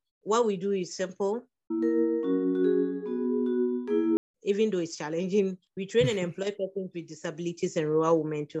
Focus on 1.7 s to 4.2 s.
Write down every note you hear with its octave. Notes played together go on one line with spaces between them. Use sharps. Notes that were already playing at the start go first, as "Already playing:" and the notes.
Already playing: A#3 E4
A#4
F#3 C#4 F#4
F#4
G#4
B3 F#4
F#4
A#3 E4 G#4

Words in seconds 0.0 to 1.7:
what we do is simple.